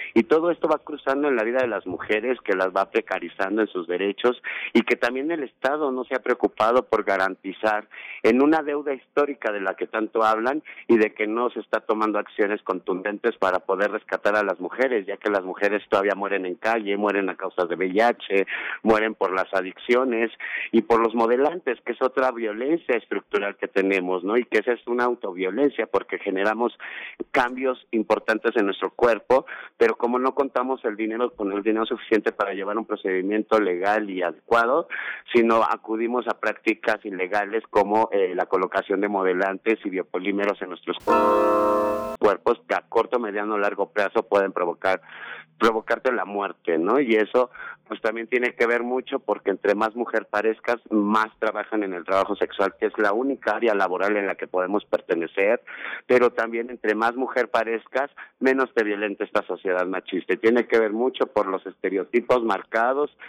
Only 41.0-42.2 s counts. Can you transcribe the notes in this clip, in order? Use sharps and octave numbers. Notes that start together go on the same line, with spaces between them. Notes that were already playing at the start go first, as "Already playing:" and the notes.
G#2 A#3 F4 E5